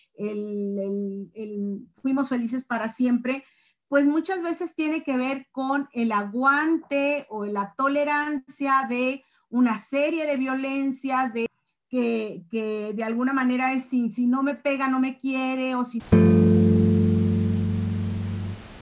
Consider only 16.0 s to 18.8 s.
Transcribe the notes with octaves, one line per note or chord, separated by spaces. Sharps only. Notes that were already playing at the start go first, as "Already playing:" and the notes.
G2 F3 A3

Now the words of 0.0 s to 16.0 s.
el, Fuimos felices para siempre? Pues muchas veces tiene que ver con el aguante o la tolerancia de una serie de violencias, de que, de alguna manera es si, si no me pega, no me quiere, o si